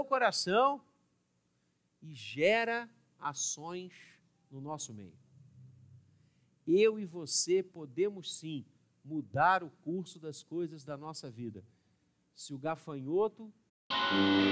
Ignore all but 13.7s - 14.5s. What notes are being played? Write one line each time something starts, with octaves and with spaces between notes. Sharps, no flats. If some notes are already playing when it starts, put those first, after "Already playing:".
C#4 E4 C6 F#6 A#6
G2
B2 D#3